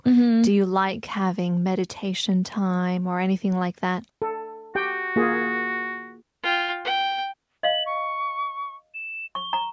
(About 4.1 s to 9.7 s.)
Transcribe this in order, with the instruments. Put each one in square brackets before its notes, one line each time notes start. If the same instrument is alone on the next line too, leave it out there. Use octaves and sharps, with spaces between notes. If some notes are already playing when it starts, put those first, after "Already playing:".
[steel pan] A4
[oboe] F#4 [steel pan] G4 G5
[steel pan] A#3 F4 G#4
[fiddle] F4 G5
G5
[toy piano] D#5 F5 [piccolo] F#7
[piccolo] C#6
E7
[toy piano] C#6 [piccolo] G7
[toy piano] A#5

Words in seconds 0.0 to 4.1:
Do you like having meditation time or anything like that?